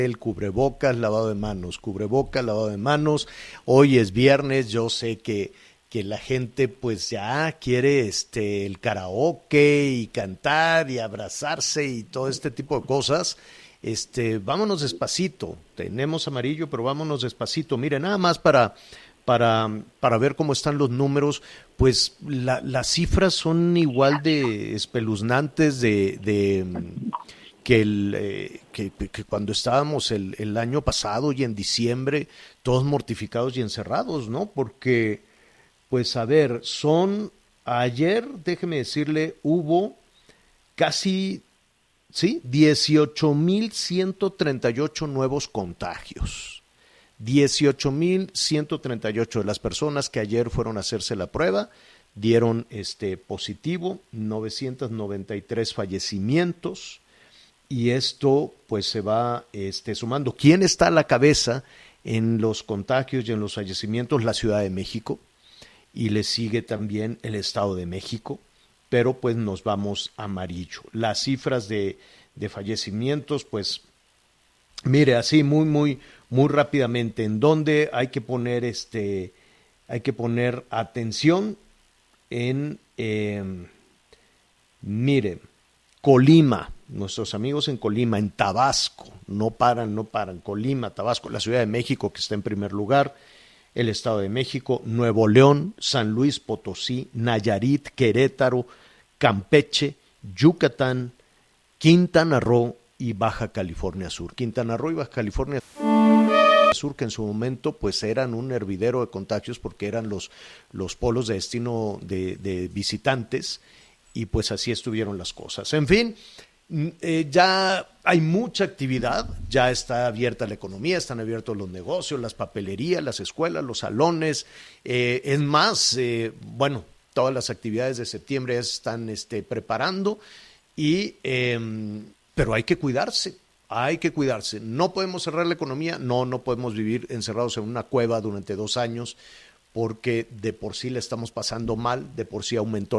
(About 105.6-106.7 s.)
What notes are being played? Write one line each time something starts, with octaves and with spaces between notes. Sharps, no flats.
A3 D4
D5 D#5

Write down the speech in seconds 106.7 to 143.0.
Sur que en su momento pues eran un hervidero de contagios porque eran los, los polos de destino de, de visitantes y pues así estuvieron las cosas. En fin, eh, ya hay mucha actividad, ya está abierta la economía, están abiertos los negocios, las papelerías, las escuelas, los salones. Eh, es más, eh, bueno, todas las actividades de septiembre ya se están este, preparando, y, em, pero hay que cuidarse, hay que cuidarse. No podemos cerrar la economía, no, no podemos vivir encerrados en una cueva durante dos años porque de por sí le estamos pasando mal, de por sí aumentó